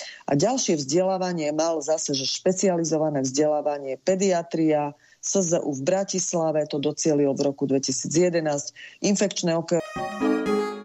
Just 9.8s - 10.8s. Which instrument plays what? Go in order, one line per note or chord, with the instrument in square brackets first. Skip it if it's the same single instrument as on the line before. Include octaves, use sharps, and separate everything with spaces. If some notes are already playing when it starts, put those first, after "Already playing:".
Already playing: [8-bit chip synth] D#5
[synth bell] G#3
C4 D#4 A4
[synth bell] G#3 [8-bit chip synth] G#4